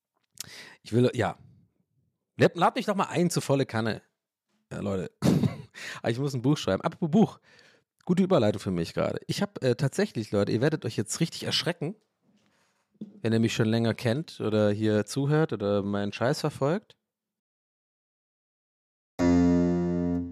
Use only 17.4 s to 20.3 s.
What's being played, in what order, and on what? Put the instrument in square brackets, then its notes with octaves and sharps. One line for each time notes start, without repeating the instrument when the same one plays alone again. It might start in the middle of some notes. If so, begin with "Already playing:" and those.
[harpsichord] F2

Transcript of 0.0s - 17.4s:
Ich will, ja. Lad, lad mich doch mal ein zu volle Kanne. Ja, Leute. Aber ich muss ein Buch schreiben. Apropos Buch. Gute Überleitung für mich gerade. Ich habe äh, tatsächlich, Leute, ihr werdet euch jetzt richtig erschrecken, wenn ihr mich schon länger kennt oder hier zuhört oder meinen Scheiß verfolgt,